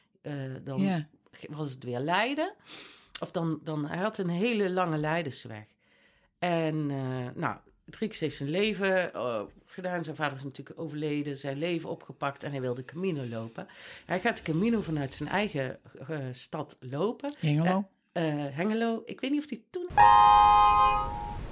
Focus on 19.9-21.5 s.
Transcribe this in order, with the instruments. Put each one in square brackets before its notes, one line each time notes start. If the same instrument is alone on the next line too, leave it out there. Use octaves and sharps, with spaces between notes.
[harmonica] G#4 C5 [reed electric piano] G#5 A#5